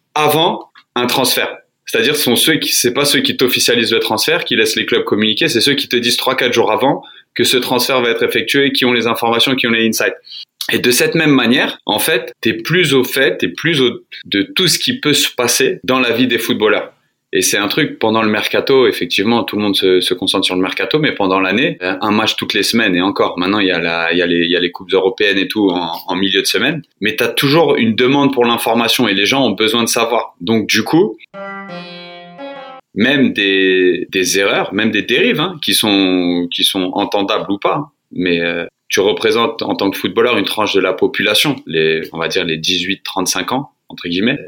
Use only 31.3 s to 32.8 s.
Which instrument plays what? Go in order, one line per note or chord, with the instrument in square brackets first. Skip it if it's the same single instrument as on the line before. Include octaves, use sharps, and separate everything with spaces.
[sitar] G3
F3
C#4
C4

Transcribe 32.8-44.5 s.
même des, des erreurs, même des dérives, hein, qui sont qui sont entendables ou pas, mais euh, tu représentes en tant que footballeur une tranche de la population, les, on va dire les 18-35 ans entre guillemets.